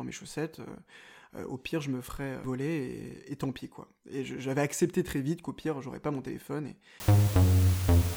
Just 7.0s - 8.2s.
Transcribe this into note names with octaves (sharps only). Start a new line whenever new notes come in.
G#2
F#2
F2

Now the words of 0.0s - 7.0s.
mes chaussettes, au pire je me ferais voler et, tant pis quoi. Et j'avais accepté très vite qu'au pire j'aurais pas mon téléphone et,